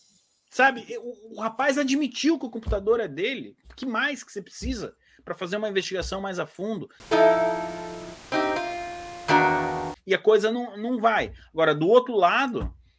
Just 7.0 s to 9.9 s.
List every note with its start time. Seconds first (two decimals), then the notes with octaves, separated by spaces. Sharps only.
7.11 F3 D#4 E4 A4
8.32 C4 D#4 G4
8.56 F4
9.28 E2 D#3 A#3 D4 F#4